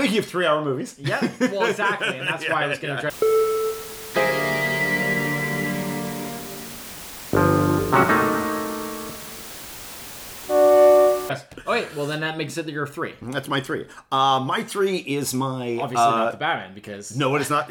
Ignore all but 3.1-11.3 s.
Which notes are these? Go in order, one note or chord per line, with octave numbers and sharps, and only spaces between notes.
A4
D3 F#3 G3 A#3 G#4 C5 E5 B6
G1 F3
C3 F#3 G#3 C#4 F#4
A3 A#3 D#4
D4 F#4 D5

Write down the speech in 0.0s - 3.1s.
Speaking of three-hour movies, Yeah, well, exactly, and that's why I was going Yeah, to